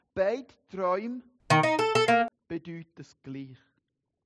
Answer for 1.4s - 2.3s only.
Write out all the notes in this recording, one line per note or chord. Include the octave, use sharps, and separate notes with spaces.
D#3
D#4
A4
A4
A#3